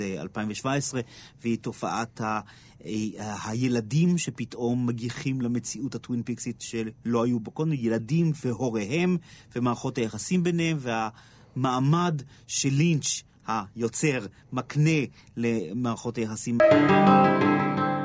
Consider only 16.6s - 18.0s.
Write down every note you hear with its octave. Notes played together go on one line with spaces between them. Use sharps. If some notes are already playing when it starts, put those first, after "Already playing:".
Already playing: E4 D#5
D3
G3
C4
E4
D3
E4
C4